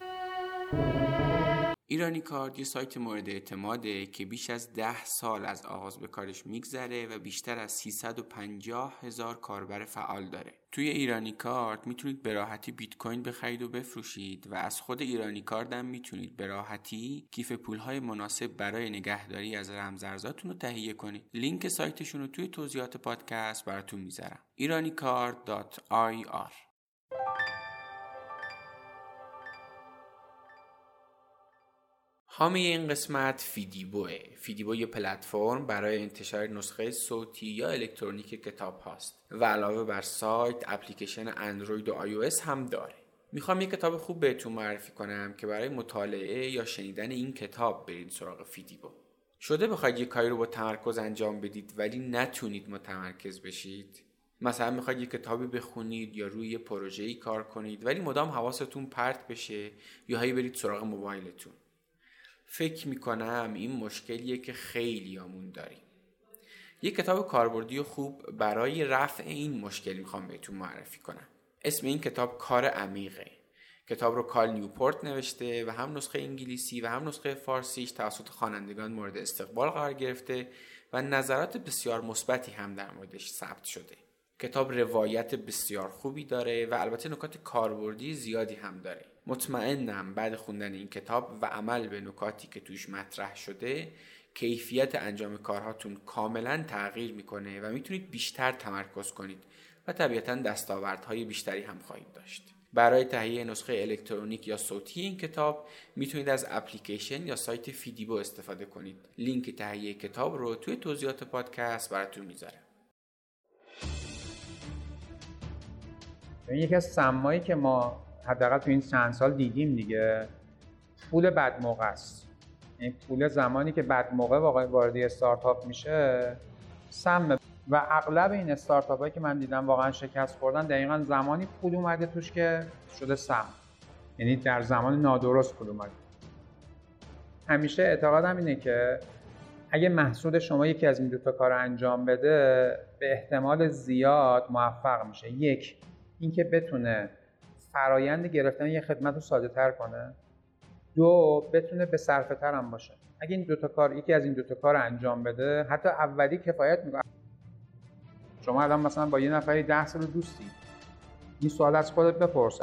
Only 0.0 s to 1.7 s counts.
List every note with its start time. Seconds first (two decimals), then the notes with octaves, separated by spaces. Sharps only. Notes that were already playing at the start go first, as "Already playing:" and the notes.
Already playing: F#4
0.72 D3 E4
0.79 C#3
0.86 B2
0.94 C#3
1.19 D3
1.31 E3
1.43 D3